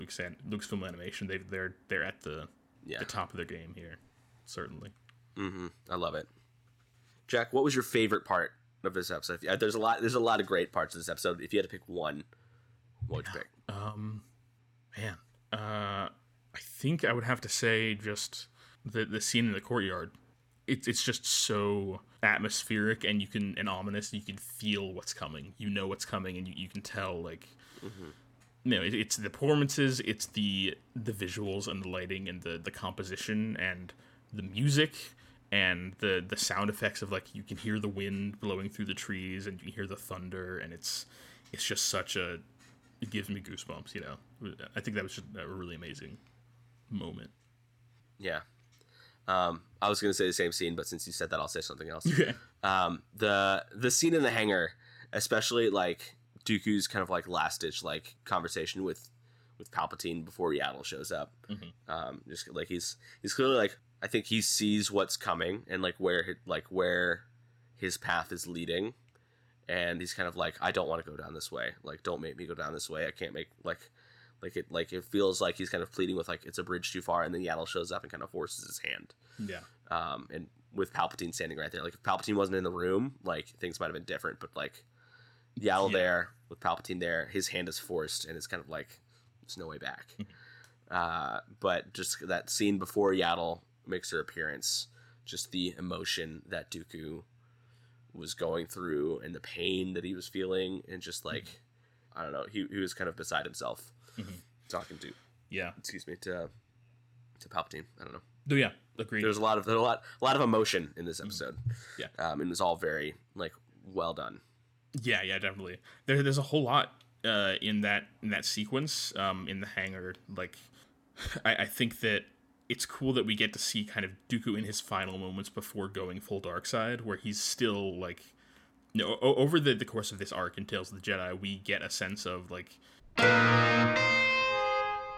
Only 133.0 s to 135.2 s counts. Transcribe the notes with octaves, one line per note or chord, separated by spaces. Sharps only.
A#2 A#3 D#4 B4 F5
C5
G#4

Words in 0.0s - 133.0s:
Luke's Lucasfilm Animation. They've they're they're at the yeah, the top of their game here, certainly. Mm-hmm. I love it. Jack, what was your favorite part of this episode? Uh, There's a lot. There's a lot of great parts of this episode. If you had to pick one, what would you pick? Um, man, uh, I think I would have to say just the the scene in the courtyard. It's it's just so atmospheric and you can and ominous. You can feel what's coming. You know what's coming, and you, you can tell like. Mm-hmm. No, it, it's the performances, it's the the visuals and the lighting and the the composition and the music and the the sound effects of like you can hear the wind blowing through the trees and you can hear the thunder and it's it's just such a it gives me goosebumps you know i think that was just a really amazing moment Yeah. Um, I was gonna say the same scene, but since you said that, I'll say something else. yeah um, the the scene in the hangar, especially like Dooku's kind of like last ditch like conversation with with Palpatine before Yaddle shows up. Um, just like he's he's clearly like I think he sees what's coming and like where like where his path is leading, and he's kind of like I don't want to go down this way. Like don't make me go down this way. I can't make like. Like it, like it feels like he's kind of pleading with like it's a bridge too far, and then Yaddle shows up and kind of forces his hand yeah um, and with Palpatine standing right there. Like if Palpatine wasn't in the room, like things might have been different. But like Yaddle Yeah. there with Palpatine there, his hand is forced, and it's kind of like there's no way back. uh, but just that scene before Yaddle makes her appearance, just the emotion that Dooku was going through and the pain that he was feeling, and just like I don't know, he he was kind of beside himself talking to yeah excuse me to to Palpatine. I don't know no yeah agreed there's a lot of there's a lot a lot of emotion in this episode. Yeah. um, and it's all very like well done. Yeah, yeah, definitely. There, there's a whole lot uh, in that in that sequence um, in the hangar. Like, I, I think that it's cool that we get to see kind of Dooku in his final moments before going full dark side, where he's still like, you know, over the the course of this arc in Tales of the Jedi, we get a sense of like,